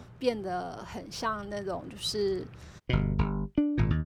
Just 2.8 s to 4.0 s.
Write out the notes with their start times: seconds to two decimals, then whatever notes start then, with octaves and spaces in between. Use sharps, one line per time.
2.89 G1 B2
3.19 G1
3.58 D4
3.78 G#1 A#2
3.90 D#2